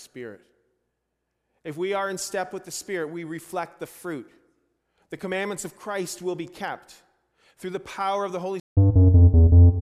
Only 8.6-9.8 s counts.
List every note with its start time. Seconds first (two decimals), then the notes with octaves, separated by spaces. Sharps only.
8.77 G2
8.95 F#2
9.14 F2
9.33 E2
9.52 F2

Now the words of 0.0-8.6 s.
Spirit. If we are in step with the Spirit, we reflect the fruit. The commandments of Christ will be kept. Through the power of the Holy